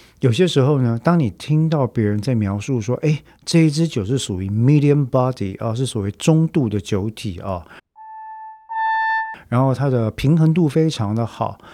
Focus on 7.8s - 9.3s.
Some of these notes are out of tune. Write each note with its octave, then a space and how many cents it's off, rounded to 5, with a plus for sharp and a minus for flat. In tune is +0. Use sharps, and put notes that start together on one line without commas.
A5 -5
A5 +15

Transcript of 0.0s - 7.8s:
有些时候呢，当你听到别人在描述说：“哎，这一支酒是属于 medium body 啊，是所谓中度的酒体啊，